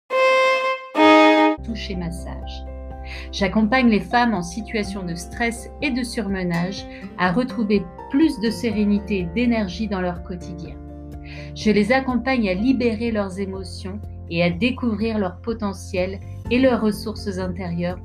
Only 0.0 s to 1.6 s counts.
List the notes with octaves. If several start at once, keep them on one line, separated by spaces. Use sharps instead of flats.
C5
D#4 G#4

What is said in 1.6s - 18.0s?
toucher massage. J'accompagne les femmes en situation de stress et de surmenage à retrouver plus de sérénité et d'énergie dans leur quotidien. Je les accompagne à libérer leurs émotions et à découvrir leur potentiel et leurs ressources intérieures